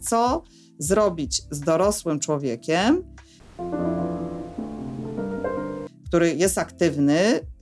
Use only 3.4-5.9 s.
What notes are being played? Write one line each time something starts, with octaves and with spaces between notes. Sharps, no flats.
F2 F4
D4
F2
E4
E3 F4
E3
E3
D2
C3
D2
A4
G2 A#4
A#4
G2
C5
D3 A#4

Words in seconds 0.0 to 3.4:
Co zrobić z dorosłym człowiekiem,